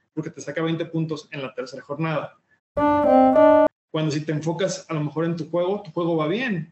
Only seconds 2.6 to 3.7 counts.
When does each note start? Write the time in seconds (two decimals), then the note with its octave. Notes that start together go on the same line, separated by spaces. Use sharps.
2.77 D4 D5
3.06 C4 D#5
3.36 D4 D#5